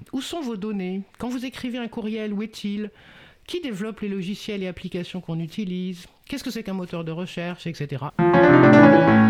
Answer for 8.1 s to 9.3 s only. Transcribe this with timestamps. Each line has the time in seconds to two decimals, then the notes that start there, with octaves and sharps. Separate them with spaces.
8.19 F3
8.33 F3 C#4
8.43 D4
8.48 C3
8.53 D#4
8.63 A2 D4
8.73 D4
8.78 E3 C#4
8.93 E3
9.07 A2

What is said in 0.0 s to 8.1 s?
Où sont vos données? Quand vous écrivez un courriel, où est-il? Qui développe les logiciels et applications qu'on utilise? Qu'est-ce que c'est qu'un moteur de recherche, etc.